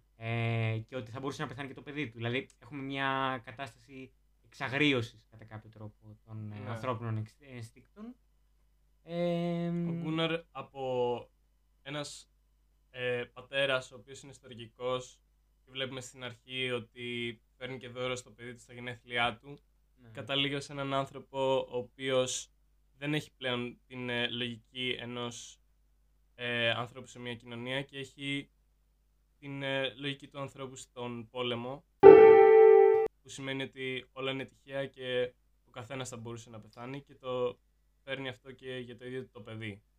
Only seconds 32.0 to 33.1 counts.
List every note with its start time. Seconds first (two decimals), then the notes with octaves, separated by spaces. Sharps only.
32.03 G4 A4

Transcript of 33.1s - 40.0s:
που σημαίνει ότι όλα είναι τυχαία και ο καθένας θα μπορούσε να πεθάνει και το παίρνει αυτό και για το ίδιο το παιδί.